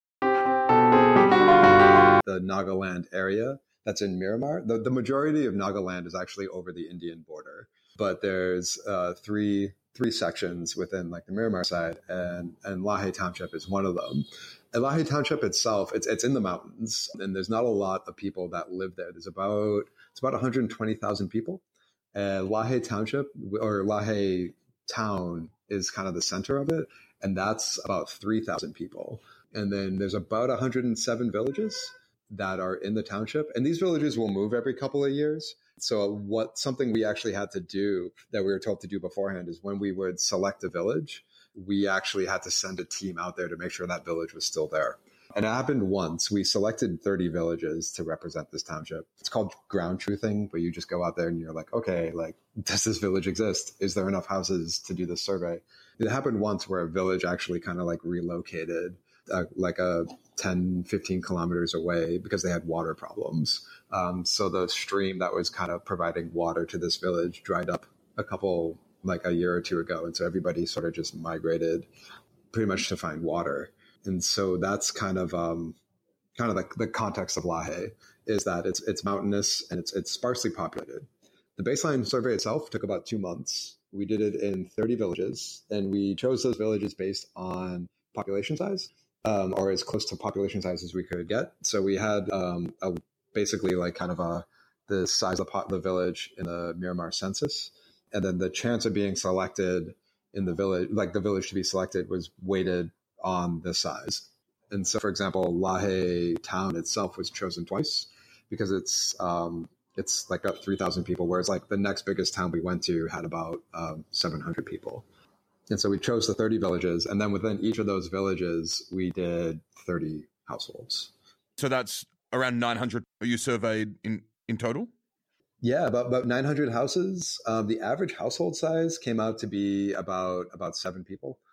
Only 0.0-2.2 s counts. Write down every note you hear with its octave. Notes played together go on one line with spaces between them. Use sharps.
C4 G4
C4
B2 A4
C4 G#4
G3 G4
F#4
D3
F4
G2 F#4
G4
D3
F4